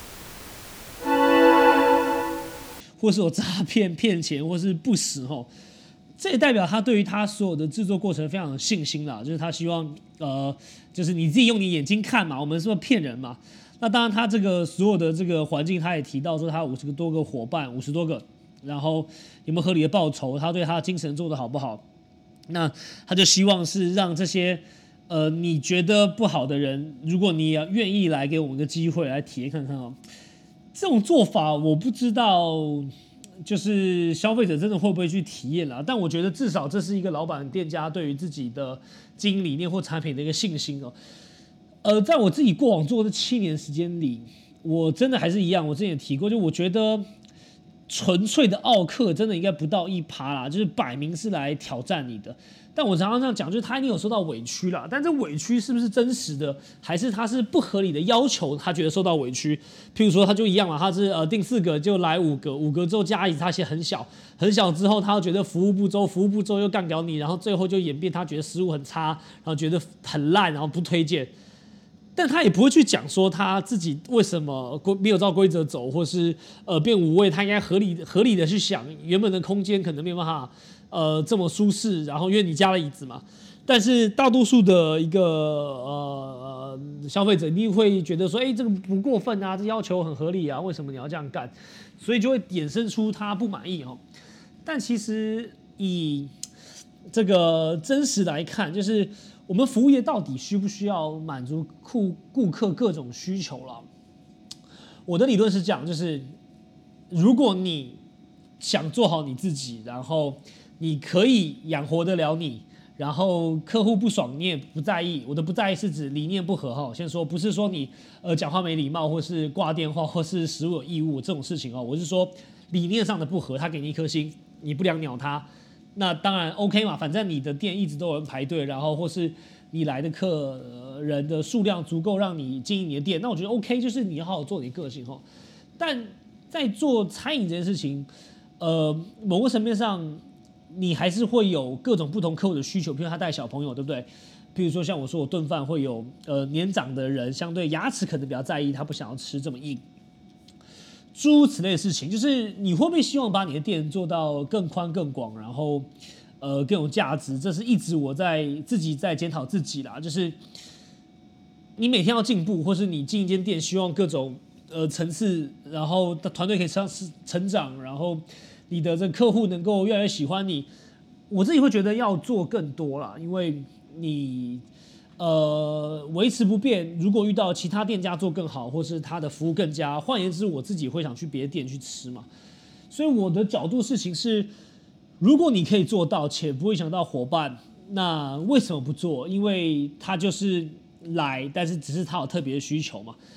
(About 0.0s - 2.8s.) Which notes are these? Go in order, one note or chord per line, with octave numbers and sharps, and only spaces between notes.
C#4 E4 B4 A5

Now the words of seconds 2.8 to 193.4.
或是有诈骗骗钱，或是不实吼。这也代表他对于他所有的制作过程非常有信心啦，就是他希望呃，就是你自己用你眼睛看嘛，我们是不是骗人嘛？那当然他这个所有的这个环境，他也提到说他五十个多个伙伴，五十多个，然后有没有合理的报酬，他对他的精神做的好不好？那他就希望是让这些，呃，你觉得不好的人，如果你要愿意来给我们个机会来体验看看哦，这种做法我不知道，就是消费者真的会不会去体验了？但我觉得至少这是一个老板店家对于自己的经营理念或产品的一个信心哦。呃，在我自己过往做的七年时间里，我真的还是一样，我之前也提过，就我觉得。纯粹的奥克真的应该不到一趴啦，就是摆明是来挑战你的。但我常常这样讲，就是他一定有受到委屈啦，但这委屈是不是真实的，还是他是不合理的要求，他觉得受到委屈？譬如说，他就一样嘛，他是呃定四个就来五个，五个之后加一，他写很小很小之后，他又觉得服务不周，服务不周又干掉你，然后最后就演变，他觉得食物很差，然后觉得很烂，然后不推荐。但他也不会去讲说他自己为什么规没有照规则走，或是呃变五位，他应该合理合理的去想原本的空间可能没有办法呃这么舒适，然后因为你加了椅子嘛。但是大多数的一个呃消费者一定会觉得说，哎，这个不过分啊，这要求很合理啊，为什么你要这样干？所以就会衍生出他不满意哦。但其实以这个真实来看，就是。我们服务业到底需不需要满足顾顾客各种需求了？我的理论是这样，就是如果你想做好你自己，然后你可以养活得了你，然后客户不爽你也不在意。我的不在意是指理念不合哈，先说不是说你呃讲话没礼貌，或是挂电话，或是食物有异物这种事情哦。我是说理念上的不合，他给你一颗心，你不良鸟他，那当然 OK 嘛，反正你的店一直都有人排队，然后或是 你来的客人的数量足够让你经营你的店，那我觉得 OK，就是你要好好做你个性哈。但在做餐饮这件事情，呃，某个层面上。你还是会有各种不同客户的需求，比如他带小朋友，对不对？比如说像我说，我炖饭会有呃年长的人，相对牙齿可能比较在意，他不想要吃这么硬，诸如此类的事情。就是你会不会希望把你的店做到更宽更广，然后呃更有价值？这是一直我在自己在检讨自己啦。就是你每天要进步，或是你进一间店，希望各种呃层次，然后团队可以上成长，然后。你的这客户能够越来越喜欢你，我自己会觉得要做更多啦，因为你呃维持不变，如果遇到其他店家做更好，或是他的服务更佳，换言之，我自己会想去别的店去吃嘛。所以我的角度事情是，如果你可以做到且不会想到伙伴，那为什么不做？因为他就是来，但是只是他有特别的需求嘛。